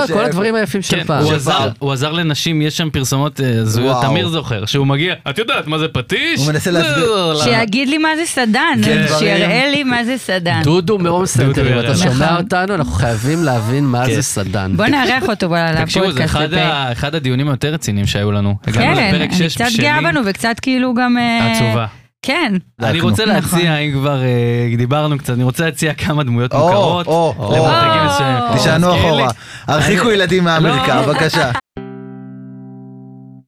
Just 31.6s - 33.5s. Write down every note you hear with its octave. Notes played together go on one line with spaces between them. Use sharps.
C3 G3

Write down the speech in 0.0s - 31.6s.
כל. הדברים היפים של כן, פעם. הוא עזר- הוא עזר לנשים, יש שם פרסומות אה, הזויות. תמיר זוכר, שהוא מגיע, את יודעת מה זה פטיש? הוא מנסה להסביר. לא, לא. שיגיד לי מה זה סדן, כן. שיראה לי מה זה סדן. דודו סנטר, אם. אתה שומע. אותנו, אנחנו חייבים להבין מה כן. זה סדן. בוא נארח אותו תקשיבו, זה לפודקאסט. אחד הדיונים היותר רציניים שהיו לנו. כן, אני קצת. גאה בנו וקצת כאילו גם... אה, עצובה. כן. אני. רוצה נכון. להציע, אם כבר אה, דיברנו קצת, אני רוצה להציע כמה דמויות או, מוכרות. או, או. מסוימים. תשענו אחורה. הרחיקו ילדים מהמרקע. בבקשה.